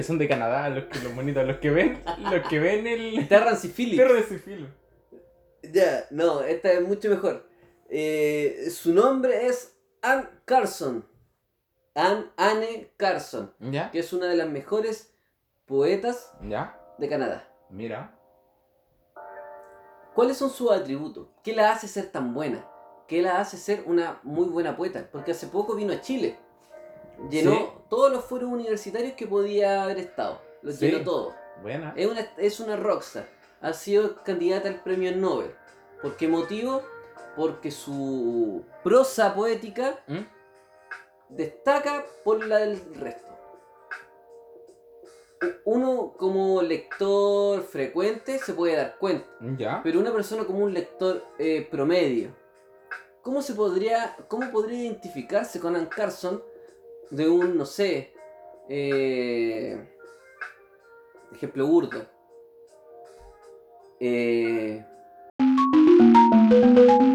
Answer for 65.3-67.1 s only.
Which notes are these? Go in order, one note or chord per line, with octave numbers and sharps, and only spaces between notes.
C4
C#6
D#4
F4
A#3
A#5
A3
B4
B3
B4
G#5
C4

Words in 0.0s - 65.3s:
que son de Canadá, los que los monitos, los que ven, los que ven el Terrance y Phillips. perro de Sifilo. Ya, no, esta es mucho mejor. Eh, su nombre es Anne Carson. Anne, Anne Carson, ¿Ya? que es una de las mejores poetas ¿Ya? de Canadá. Mira. ¿Cuáles son sus atributos? ¿Qué la hace ser tan buena? ¿Qué la hace ser una muy buena poeta? Porque hace poco vino a Chile. Llenó Sí. todos los foros universitarios que podía haber estado. Los Sí. llenó todos. Buena. Es una, es una rockstar. Ha sido candidata al premio Nobel. ¿Por qué motivo? porque su prosa poética ¿Mm? destaca por la del resto. Uno como lector frecuente se puede dar cuenta, Ya. pero una persona como un lector eh, promedio, ¿cómo se podría, cómo podría identificarse con Ann Carson de un, no sé, eh, ejemplo burdo, eh,